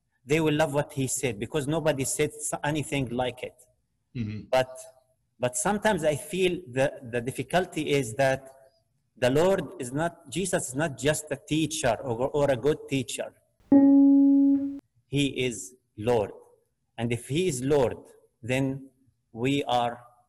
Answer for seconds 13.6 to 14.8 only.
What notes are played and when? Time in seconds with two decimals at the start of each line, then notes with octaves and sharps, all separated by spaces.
13.72 C#4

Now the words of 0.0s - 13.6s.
They will love what he said because nobody said anything like it. Mm-hmm. But, but sometimes I feel the, the difficulty is that the Lord is not, Jesus is not just a teacher or, or a good teacher.